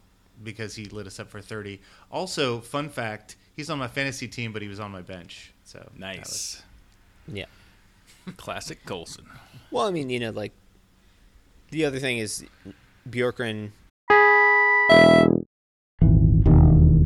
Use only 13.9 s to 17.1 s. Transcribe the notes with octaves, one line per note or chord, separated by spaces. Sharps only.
G#4 B5
E1 E5
D#1 G#1 E3
E1 D#2 D#3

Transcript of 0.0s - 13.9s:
because he lit us up for 30. Also, fun fact: he's on my fantasy team, but he was on my bench. So that was- Nice, Yeah. classic Colson. Well, I mean, you know, like the other thing is Bjorkgren